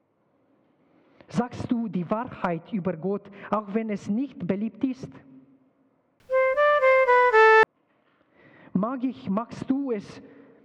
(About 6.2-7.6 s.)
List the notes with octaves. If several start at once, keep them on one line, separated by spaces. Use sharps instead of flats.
C5
D5
C5
B4
A4